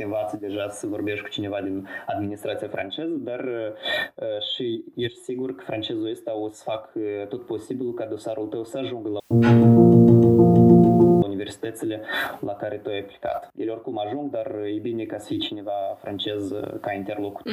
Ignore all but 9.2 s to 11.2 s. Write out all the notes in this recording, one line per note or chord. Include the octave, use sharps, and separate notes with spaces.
A#2
A#2
A#2
F3
A#2
A#2
A#2
F3
A#2
F3
F3
F3